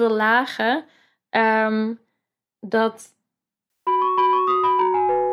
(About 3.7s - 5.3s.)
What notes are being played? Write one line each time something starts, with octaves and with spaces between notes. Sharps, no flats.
F#4 B5
C#6
F#4 B5
C#6
F#4 D#6
B5
F#4 A#5
G#5
B4